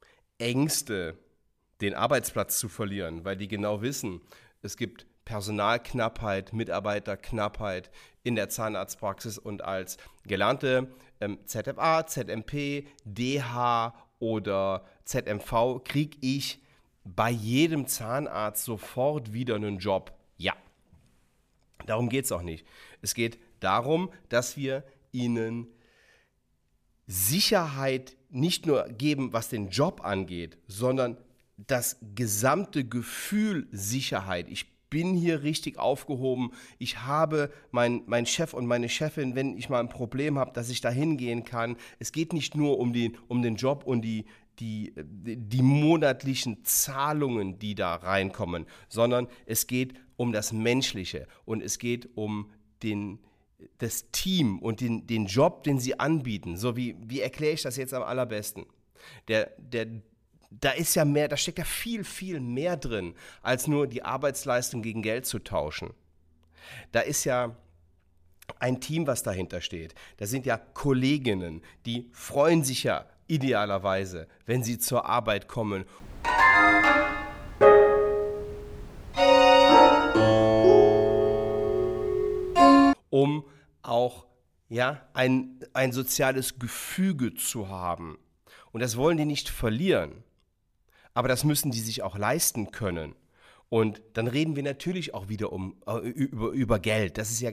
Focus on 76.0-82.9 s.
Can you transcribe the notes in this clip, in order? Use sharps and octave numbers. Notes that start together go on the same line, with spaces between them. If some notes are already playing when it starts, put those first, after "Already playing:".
B2 B4 A#5
C3 C4 C6 G#6 A6 C7
G#2 F5 D#6
C#4 D4 G#4 D5
G#4 C#5 D#5
C#4 C5 F#5 A#5 D#6
D4 E4 A#4
A2 E4
F#4 G#4
C#4 F4